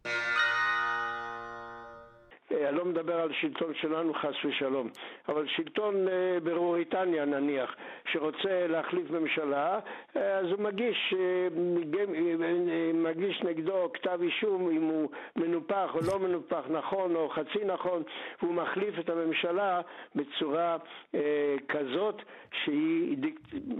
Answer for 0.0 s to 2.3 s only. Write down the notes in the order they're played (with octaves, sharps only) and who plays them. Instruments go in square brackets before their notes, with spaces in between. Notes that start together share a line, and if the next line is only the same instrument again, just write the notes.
[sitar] A#2
[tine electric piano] D#6 F#6 A#6